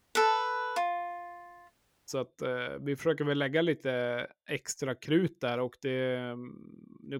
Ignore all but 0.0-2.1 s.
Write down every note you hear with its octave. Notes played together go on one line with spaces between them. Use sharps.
A4 B4
F4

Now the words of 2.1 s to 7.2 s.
Så att eh, vi försöker väl lägga lite extra krut där. Och det, nu